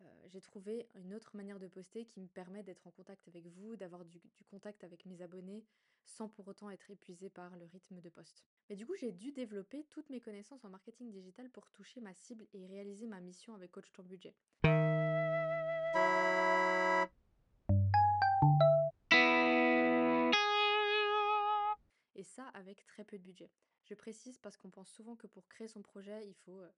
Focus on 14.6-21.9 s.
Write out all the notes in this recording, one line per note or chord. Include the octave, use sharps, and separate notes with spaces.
D#3 E5
F#3 E4 B5
G2
G#5
G5
D3
E5
B3 E4
G#4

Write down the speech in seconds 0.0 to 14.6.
j'ai trouvé une autre manière de poster qui me permet d'être en contact avec vous, d'avoir du, contact avec mes abonnés, sans pour autant être épuisé par le rythme de poste. Mais du coup, j'ai dû développer toutes mes connaissances en marketing digital pour toucher ma cible et réaliser ma mission avec Coach ton budget.